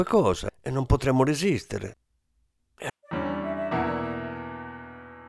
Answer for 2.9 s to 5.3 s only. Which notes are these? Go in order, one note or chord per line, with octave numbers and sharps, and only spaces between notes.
D5
E2 D3 G3 C#4 C#5
D5
E5
E5
E2 B2 A#3 E4 F#5
D5
F#5
E5